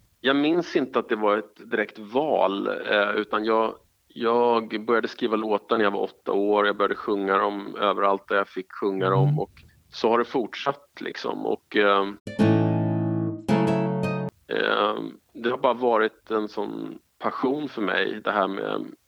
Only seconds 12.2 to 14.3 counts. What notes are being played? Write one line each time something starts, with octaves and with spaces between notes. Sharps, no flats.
D5
A2 E3 A3 C#4 D#4 D#5
C#3 F#3 A3 C#4 E4 E5
E4 E5
D#4 D#5